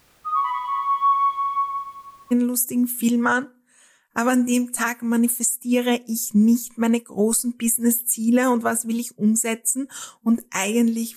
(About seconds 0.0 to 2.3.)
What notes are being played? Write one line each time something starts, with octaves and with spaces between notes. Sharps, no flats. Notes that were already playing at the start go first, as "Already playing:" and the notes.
D#6
C#6
B5
C#6